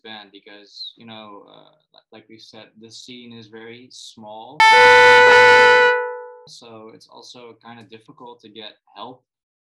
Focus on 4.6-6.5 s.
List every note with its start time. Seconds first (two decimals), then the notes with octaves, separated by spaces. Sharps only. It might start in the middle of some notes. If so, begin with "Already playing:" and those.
Already playing: A4
4.74 B4
5.27 A4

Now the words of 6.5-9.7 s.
So it's also kind of difficult to get help